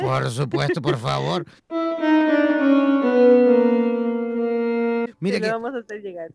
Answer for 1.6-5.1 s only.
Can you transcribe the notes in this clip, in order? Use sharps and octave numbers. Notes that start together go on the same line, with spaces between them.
E4
D#4
D4
C#4
B3
A#3
A#3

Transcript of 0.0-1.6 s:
Por supuesto, por favor.